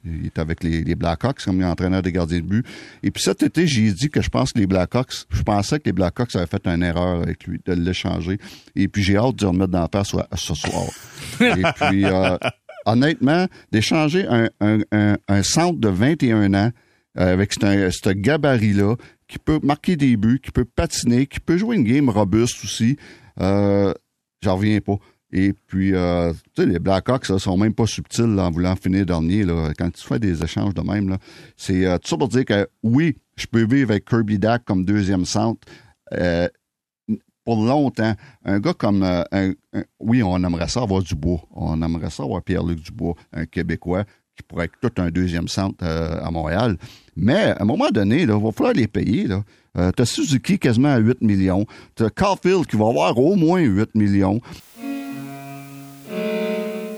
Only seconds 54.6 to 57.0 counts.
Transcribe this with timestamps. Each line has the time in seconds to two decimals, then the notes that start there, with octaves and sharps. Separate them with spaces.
54.75 A#3 C#4
55.14 C#3
56.06 F#3 G#3 A3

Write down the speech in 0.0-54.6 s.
est avec les, les, Blackhawks comme entraîneur des gardiens de but. Et puis cet été, j'ai dit que je pense que les Blackhawks, je pensais que les Blackhawks avaient fait une erreur avec lui, de l'échanger. Et puis j'ai hâte de le remettre dans la face ce soir. Et puis, euh, honnêtement, d'échanger un, un, un, centre de 21 ans euh, avec ce gabarit-là, qui peut marquer des buts, qui peut patiner, qui peut jouer une game robuste aussi, euh, j'en reviens pas. Et puis, euh, tu sais, les Blackhawks, ça, sont même pas subtils en voulant finir dernier. Là. Quand tu fais des échanges de même, là, c'est euh, tout ça pour dire que oui, je peux vivre avec Kirby Dack comme deuxième centre euh, pour longtemps. Un gars comme... Oui, on aimerait ça avoir du bois. On aimerait ça avoir Pierre-Luc Dubois, un Québécois qui pourrait être tout un deuxième centre à Montréal. Mais à un moment donné, il va falloir les payer. Là. Euh, t'as Suzuki quasiment à 8 millions. T'as Caulfield qui va avoir au moins 8 millions.